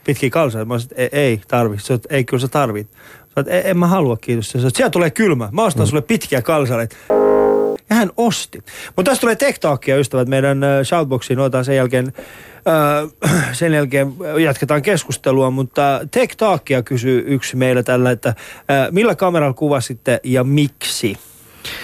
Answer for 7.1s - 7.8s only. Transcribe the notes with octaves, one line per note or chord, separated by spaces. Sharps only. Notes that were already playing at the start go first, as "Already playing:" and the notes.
Already playing: D#3 G#3 C4